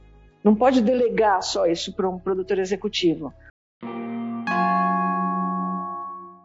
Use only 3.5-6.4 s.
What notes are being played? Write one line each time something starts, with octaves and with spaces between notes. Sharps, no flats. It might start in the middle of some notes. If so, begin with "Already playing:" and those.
A#2 A#3 G4
F#2 F4 G#5 C#6